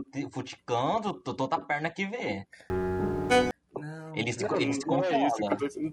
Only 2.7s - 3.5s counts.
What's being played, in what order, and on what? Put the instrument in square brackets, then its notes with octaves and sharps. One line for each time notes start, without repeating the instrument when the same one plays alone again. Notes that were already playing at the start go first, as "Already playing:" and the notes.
Already playing: [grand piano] F#2
D3 G#3
[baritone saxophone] B3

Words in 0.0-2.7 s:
futicando to- toda a perna que vê.